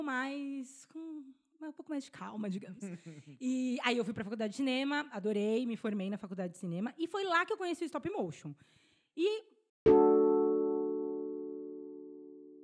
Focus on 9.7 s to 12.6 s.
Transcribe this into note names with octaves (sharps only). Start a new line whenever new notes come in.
D4 F#4 A4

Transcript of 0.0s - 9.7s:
mais com um pouco mais de calma, digamos. e aí eu fui para a faculdade de cinema, adorei, me formei na faculdade de cinema e foi lá que eu conheci o stop motion. E